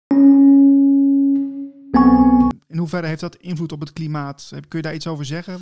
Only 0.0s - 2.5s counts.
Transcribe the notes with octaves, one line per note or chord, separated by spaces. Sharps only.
C#4
B1 B3 C4 G#5 C#6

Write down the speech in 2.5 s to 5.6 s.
in hoeverre heeft dat invloed op het klimaat? Kun je daar iets over zeggen?